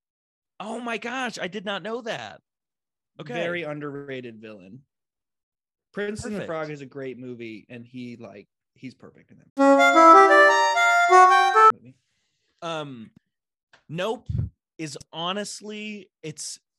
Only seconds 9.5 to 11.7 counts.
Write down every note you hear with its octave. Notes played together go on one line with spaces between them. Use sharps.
C#4
F5
E4
G4
D5
A#5
F5
F#4
G5
A4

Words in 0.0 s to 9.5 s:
oh my gosh, I did not know that. Okay, Very underrated villain. Princess and the Frog is a great movie, and he like he's perfect in that